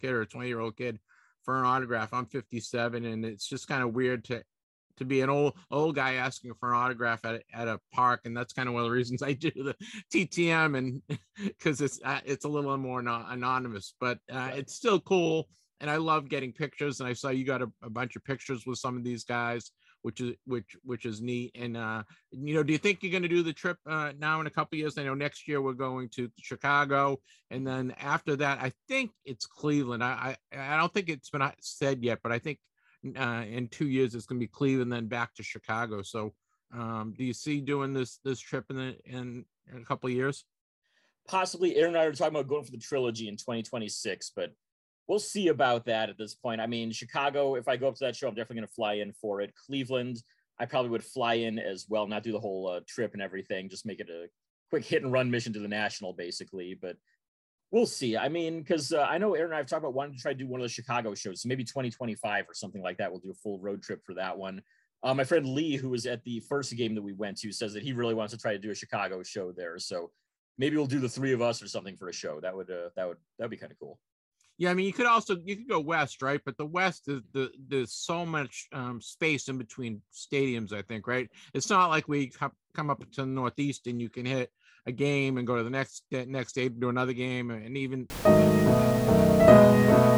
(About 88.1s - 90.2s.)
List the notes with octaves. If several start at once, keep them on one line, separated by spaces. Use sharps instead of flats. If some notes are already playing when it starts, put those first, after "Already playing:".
G#2 D#3 F#3 A3 D#5
B2 A3
F#2 D#3 A3
E5
B2 G#3 D#5
B2 A3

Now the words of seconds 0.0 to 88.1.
kid or a 20 year old kid for an autograph. I'm 57, and it's just kind of weird to to be an old old guy asking for an autograph at, at a park and that's kind of one of the reasons i do the ttm and because it's uh, it's a little more anonymous but uh, right. it's still cool and I love getting pictures. And I saw you got a, a, bunch of pictures with some of these guys, which is which which is neat. And uh, you know, do you think you're going to do the trip uh, now in a couple years? I know next year we're going to Chicago, and then after that, I think it's Cleveland. I I, I don't think it's been said yet, but I think uh, in two years it's going to be Cleveland, then back to Chicago. So, um, do you see doing this this trip in the in, a couple of years? Possibly, Aaron and I are talking about going for the trilogy in 2026, but we'll see about that at this point. I mean, Chicago, if I go up to that show, I'm definitely going to fly in for it. Cleveland, I probably would fly in as well, not do the whole uh, trip and everything, just make it a quick hit and run mission to the national, basically. But we'll see. I mean, because uh, I know Aaron and I have talked about wanting to try to do one of the Chicago shows, so maybe 2025 or something like that. We'll do a full road trip for that one. Uh, my friend Lee, who was at the first game that we went to, says that he really wants to try to do a Chicago show there. So maybe we'll do the three of us or something for a show. That would uh, that would that would be kind of cool. Yeah, I mean, you could also you could go west, right? But the west is the there's so much um, space in between stadiums. I think, right? It's not like we come up to the northeast and you can hit a game and go to the next next day to do another game, and even